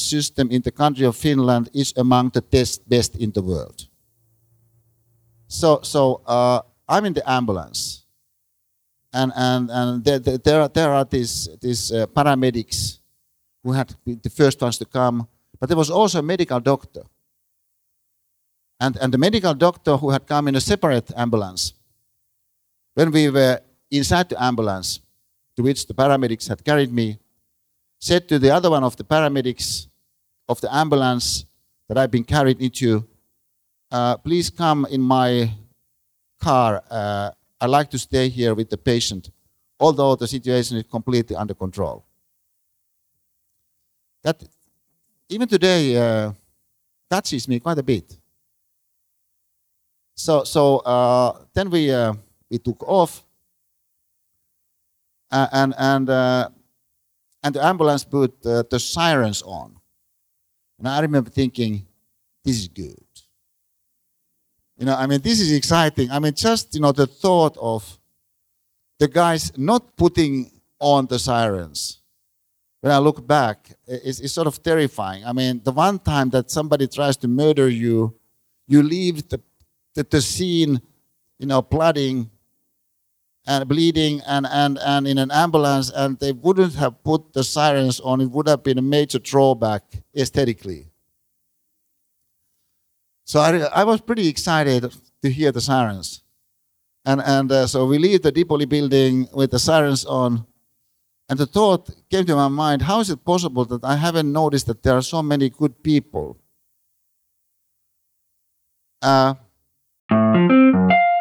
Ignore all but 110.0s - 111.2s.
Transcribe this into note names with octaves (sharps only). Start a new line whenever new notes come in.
A2
F3
C4
F#2
F5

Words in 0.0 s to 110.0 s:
system in the country of Finland is among the best, best in the world. So, so uh, I'm in the ambulance, and and and there there, are, there are these these uh, paramedics who had been the first ones to come but there was also a medical doctor. And, and the medical doctor who had come in a separate ambulance, when we were inside the ambulance to which the paramedics had carried me, said to the other one of the paramedics of the ambulance that I've been carried into, uh, please come in my car. Uh, I'd like to stay here with the patient, although the situation is completely under control. That even today uh, touches me quite a bit. So, so uh, then we uh, we took off, uh, and and uh, and the ambulance put uh, the sirens on, and I remember thinking, this is good. You know, I mean, this is exciting. I mean, just you know, the thought of the guys not putting on the sirens when I look back, it's, it's, sort of terrifying. I mean, the one time that somebody tries to murder you, you leave the, the, the scene, you know, blooding and bleeding and, and, and in an ambulance, and they wouldn't have put the sirens on. It would have been a major drawback aesthetically. So I, I was pretty excited to hear the sirens. And, and uh, so we leave the Dipoli building with the sirens on and the thought came to my mind how is it possible that I haven't noticed that there are so many good people? Uh,